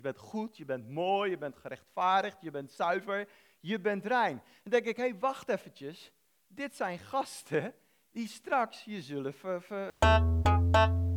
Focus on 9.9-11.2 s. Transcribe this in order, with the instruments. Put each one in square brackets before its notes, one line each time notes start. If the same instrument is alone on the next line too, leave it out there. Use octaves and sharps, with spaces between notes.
[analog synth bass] E2 [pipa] A3
[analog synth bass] F2 [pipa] G#3
[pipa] A3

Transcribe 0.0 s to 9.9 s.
bent goed, je bent mooi, je bent gerechtvaardigd, je bent zuiver, je bent rein. Dan denk ik, hé, hey, wacht eventjes. Dit zijn gasten die straks je zullen ver,